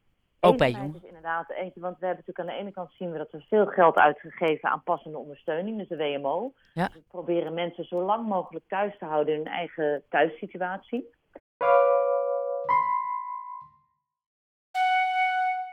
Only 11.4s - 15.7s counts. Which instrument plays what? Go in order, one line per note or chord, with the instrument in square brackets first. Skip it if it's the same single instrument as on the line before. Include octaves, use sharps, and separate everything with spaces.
[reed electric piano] B4 C#5 F5 D6
B5 C6
[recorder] F#5